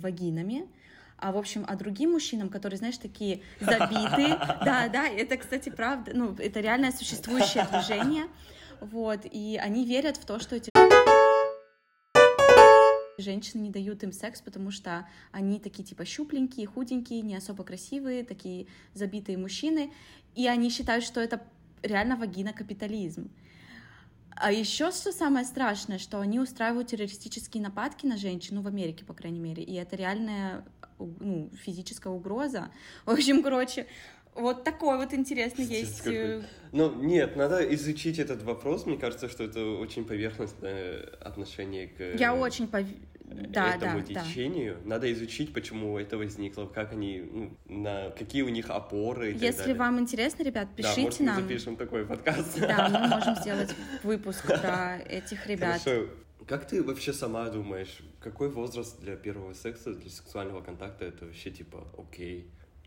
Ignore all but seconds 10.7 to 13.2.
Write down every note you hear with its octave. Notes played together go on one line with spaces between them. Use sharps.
F#4 A4
G#4 B4
A4 C#5
B4 D5
C#5
B4
A4 C#5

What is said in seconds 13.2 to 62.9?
женщины не дают им секс, потому что они такие, типа, щупленькие, худенькие, не особо красивые, такие забитые мужчины, и они считают, что это реально вагина капитализм. А еще что самое страшное, что они устраивают террористические нападки на женщину в Америке, по крайней мере, и это реальная ну, физическая угроза. В общем, короче, вот такой вот интересный есть. Какой. Ну, нет, надо изучить этот вопрос. Мне кажется, что это очень поверхностное отношение к Я очень пов... да, этому да, течению. Да. Надо изучить, почему это возникло, как они, ну, на какие у них опоры. И Если далее. вам интересно, ребят, пишите да, может, нам. Мы запишем такой подкаст. Да, мы можем сделать выпуск про этих ребят. Хорошо. Как ты вообще сама думаешь, какой возраст для первого секса, для сексуального контакта это вообще типа окей?